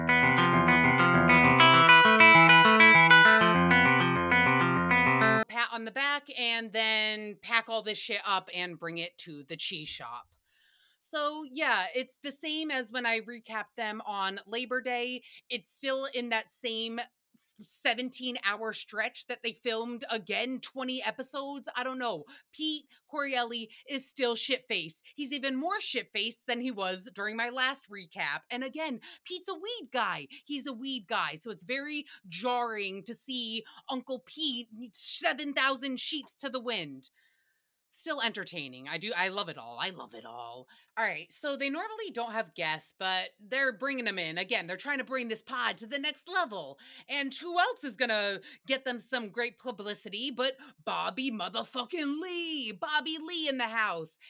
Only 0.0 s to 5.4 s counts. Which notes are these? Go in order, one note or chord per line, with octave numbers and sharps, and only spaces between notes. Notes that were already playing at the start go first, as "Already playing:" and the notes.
Already playing: E2
B3
C3
F3
E2
B3
C3
F3
E2
B3
C3
E4
E3
B4
A3
E4
E3
B4
A3
E4
E3
B4
A3
F3
F2
B3
C3
F3
F2
B3
C3
F3
F2
B3
C3
A3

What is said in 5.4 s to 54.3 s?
pat on the back and then pack all this shit up and bring it to the cheese shop. So, yeah, it's the same as when I recapped them on Labor Day. It's still in that same 17 hour stretch that they filmed again 20 episodes i don't know pete correale is still shit faced he's even more shit faced than he was during my last recap and again pete's a weed guy he's a weed guy so it's very jarring to see uncle pete 7000 sheets to the wind still entertaining. I do I love it all. I love it all. All right. So they normally don't have guests, but they're bringing them in. Again, they're trying to bring this pod to the next level. And who else is to get them some great publicity but Bobby motherfucking Lee. Bobby Lee in the house.